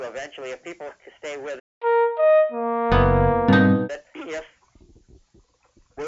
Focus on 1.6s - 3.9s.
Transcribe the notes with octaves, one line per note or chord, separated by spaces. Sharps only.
A#4
D#5
A#3
F#1 B3 E4
G#2 B2 G3 C4 D#4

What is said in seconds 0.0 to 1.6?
eventually. If people can stay with